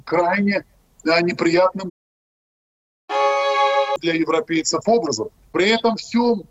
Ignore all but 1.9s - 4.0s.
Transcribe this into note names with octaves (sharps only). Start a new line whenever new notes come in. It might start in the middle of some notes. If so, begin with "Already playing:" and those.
G#4 C#5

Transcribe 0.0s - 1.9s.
крайне а, неприятным